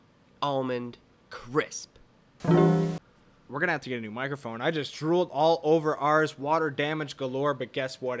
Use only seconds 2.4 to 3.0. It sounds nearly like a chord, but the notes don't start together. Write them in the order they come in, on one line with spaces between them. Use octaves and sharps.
F#3 E3 F4 G3 G4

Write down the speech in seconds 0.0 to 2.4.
almond crisp.